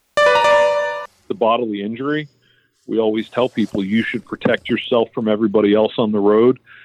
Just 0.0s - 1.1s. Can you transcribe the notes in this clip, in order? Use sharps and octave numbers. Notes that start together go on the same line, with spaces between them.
D5
B4
A#5
D5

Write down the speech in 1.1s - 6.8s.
the bodily injury. We always tell people you should protect yourself from everybody else on the road